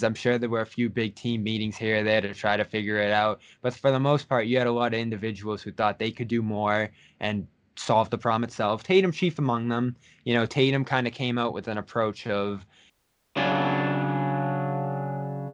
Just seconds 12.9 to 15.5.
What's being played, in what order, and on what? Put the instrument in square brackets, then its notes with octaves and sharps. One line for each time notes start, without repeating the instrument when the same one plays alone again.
[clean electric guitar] C#3 F#3 D4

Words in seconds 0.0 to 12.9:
I'm sure there were a few big team meetings here or there to try to figure it out, but for the most part, you had a lot of individuals who thought they could do more and solve the problem itself. Tatum chief among them. You know, Tatum kind of came out with an approach of